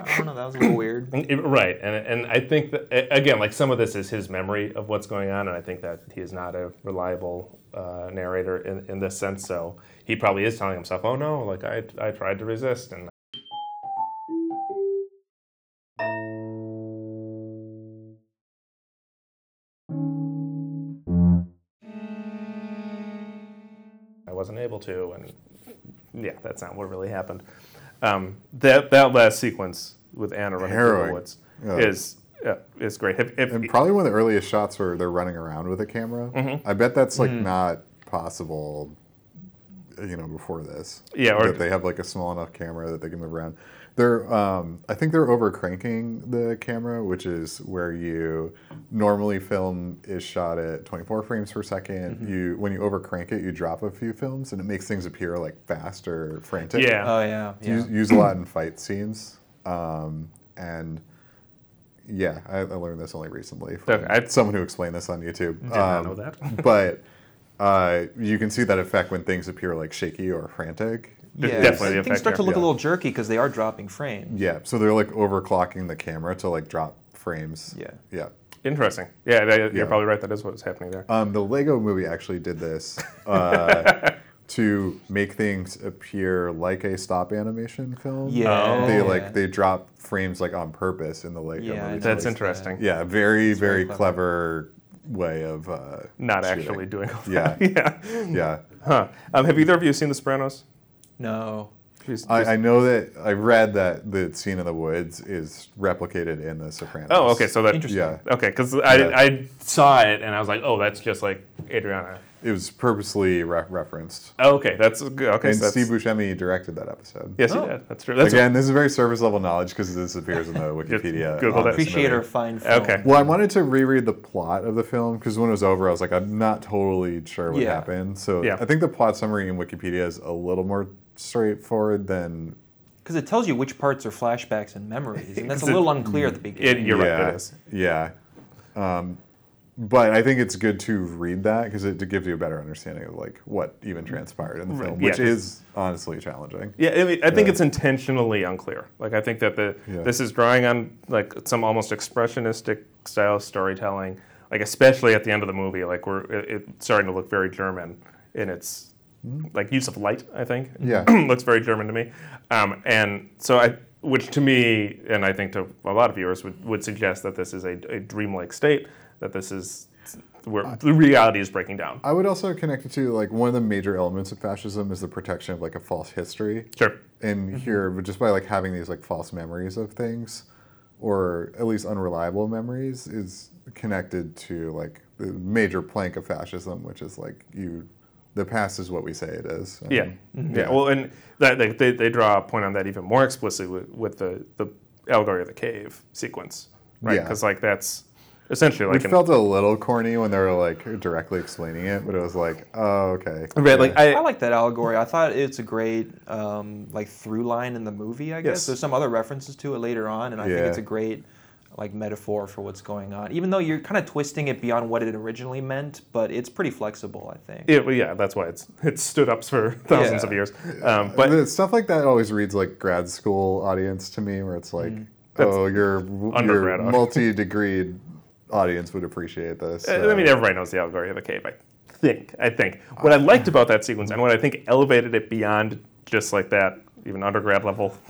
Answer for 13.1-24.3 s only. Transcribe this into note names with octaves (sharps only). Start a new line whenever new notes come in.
G7
G#5
G5
A5
E4
G5
G4
A2 E5 A#5
D#3 C#4
F2
G#3 A3